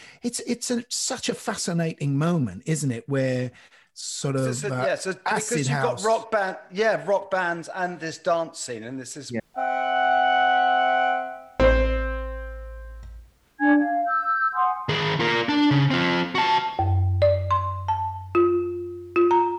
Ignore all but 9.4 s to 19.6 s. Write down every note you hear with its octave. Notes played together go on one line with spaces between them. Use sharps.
C4 E5 F#5
A1 C4 C5
D4 G#5 G#6
F5
E6 G6
F#5 G#5 C6 D#6
D#3 G#4
F4 A#4
D4
C#3
C4 F4
F#4 A5
F#2
D5
C6
A5
F4
F4
A#5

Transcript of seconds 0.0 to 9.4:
It's it's a, such a fascinating moment, isn't it? Where sort of So- so- uh, yeah, so because you've house. got rock band, yeah, rock bands and this dance scene, and this is Yeah.